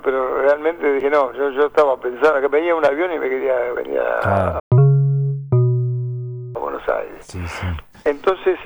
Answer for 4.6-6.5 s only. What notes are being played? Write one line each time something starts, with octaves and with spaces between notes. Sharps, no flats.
B2
C#3
B2